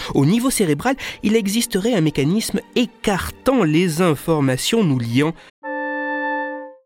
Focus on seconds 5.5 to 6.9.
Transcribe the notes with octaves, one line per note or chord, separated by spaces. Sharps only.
D4 C5 A5